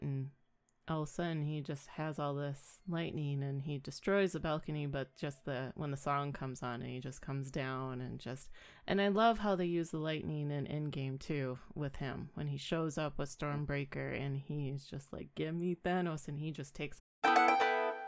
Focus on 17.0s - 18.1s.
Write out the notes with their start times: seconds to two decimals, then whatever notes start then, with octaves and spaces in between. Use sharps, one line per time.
17.24 B3 E4 A4 G5
17.36 F#5
17.48 G5
17.60 B3 E4 A4